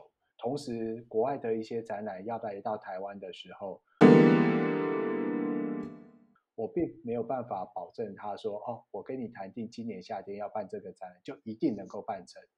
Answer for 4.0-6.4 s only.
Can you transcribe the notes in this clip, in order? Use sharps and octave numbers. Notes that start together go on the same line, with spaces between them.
D3 E3 G3 G#3 A#3 B3